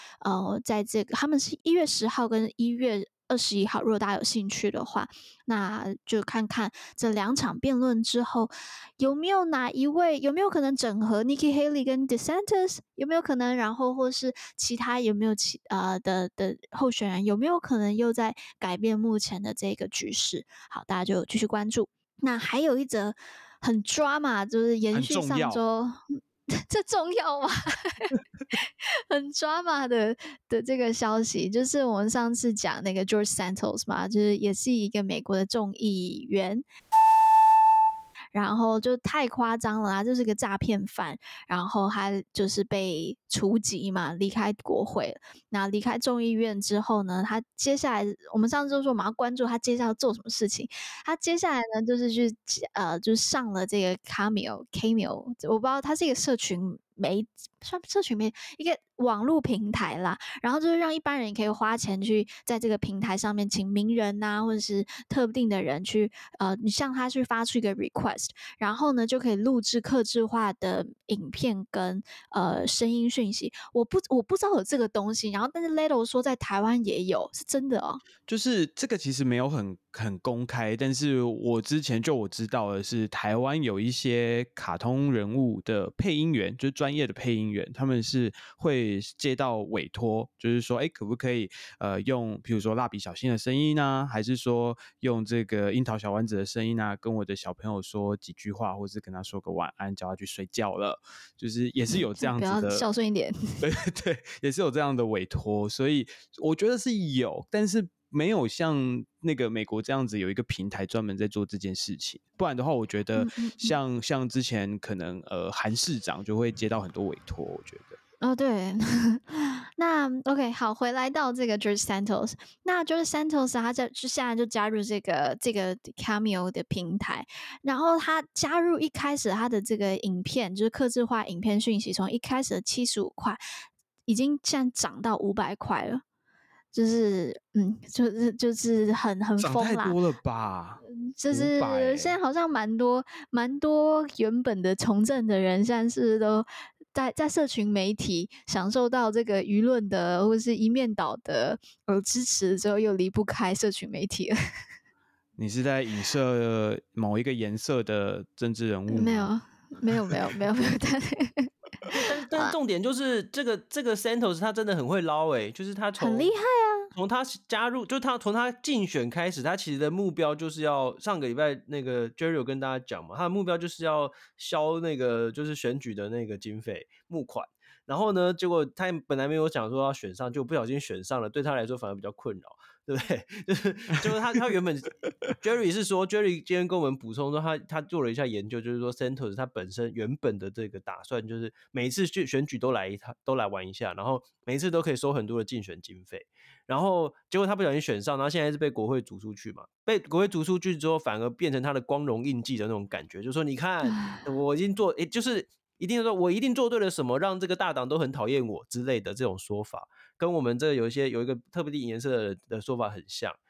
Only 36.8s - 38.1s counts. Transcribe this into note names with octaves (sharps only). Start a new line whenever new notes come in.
A5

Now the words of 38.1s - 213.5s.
然后就太夸张了啊，就是个诈骗犯，然后他就是被除籍嘛，离开国会。那离开众议院之后呢，他接下来我们上次就说我们要关注他接下来要做什么事情。他接下来呢，就是去 呃，就上了这个 Cameo Cameo，我不知道他是一个社群。没，算社群媒一个网络平台啦，然后就是让一般人可以花钱去在这个平台上面请名人呐，或者是特定的人去，呃，你向他去发出一个 request，然后呢就可以录制客制化的影片跟呃声音讯息。我不我不知道有这个东西，然后但是 Ledo 说在台湾也有，是真的哦。就是这个其实没有很很公开，但是我之前就我知道的是，台湾有一些卡通人物的配音员，就是专业的配音员，他们是会。接到委托，就是说，哎，可不可以呃用，比如说蜡笔小新的声音啊，还是说用这个樱桃小丸子的声音啊，跟我的小朋友说几句话，或是跟他说个晚安，叫他去睡觉了，就是也是有这样 子的，孝顺一点，对对，也是有这样的委托，所以我觉得是有，但是没有像那个美国这样子有一个平台专门在做这件事情，不然的话，我觉得像嗯嗯。像之前可能呃韩市长就会接到很多委托，我觉得。哦，对，那 OK，好，回来到这个 George Santos，那 George Santos 他在就现在就加入这个这个 Cameo 的平台，然后他加入一开始他的这个影片就是刻制化影片讯息，从一开始的七十五块，已经现在涨到五百块了，就是嗯，就是就是很很疯啦，太多了吧？就是现在好像蛮多蛮多原本的从政的人，现在是都？在在社群媒体享受到这个舆论的或者是一面倒的呃支持之后，又离不开社群媒体了。你是在影射某一个颜色的政治人物吗？没有，没有，没有，没有，没有。但 但重点就是这个这个 Santos 他真的很会捞哎，就是他从很厉害啊。从他加入，就他从他竞选开始，他其实的目标就是要上个礼拜那个 Jerry 有跟大家讲嘛，他的目标就是要消那个就是选举的那个经费募款。然后呢，结果他本来没有想说要选上，就不小心选上了，对他来说反而比较困扰，对不对？就是就是他他原本 Jerry 是说 Jerry 今天跟我们补充说他他做了一下研究，就是说 Santos 他本身原本的这个打算就是每一次去选举都来一趟，都来玩一下，然后每一次都可以收很多的竞选经费。然后结果他不小心选上，然后现在是被国会逐出去嘛？被国会逐出去之后，反而变成他的光荣印记的那种感觉，就是说你看我已经做，诶，就是。一定说，我一定做对了什么，让这个大党都很讨厌我之类的这种说法，跟我们这有一些有一个特别的颜色的，的说法很像